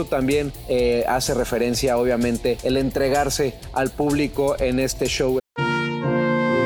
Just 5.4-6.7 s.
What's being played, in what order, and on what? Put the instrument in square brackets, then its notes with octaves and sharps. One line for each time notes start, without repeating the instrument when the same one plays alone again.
[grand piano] D3 F3 A#3 D4 F4 [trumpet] A#4
[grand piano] D3 F3 A#3 D4 F4 [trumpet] C5
[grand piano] A#2 F3 C4 G4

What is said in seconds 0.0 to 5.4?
también eh, hace referencia, obviamente, el entregarse al público en este show.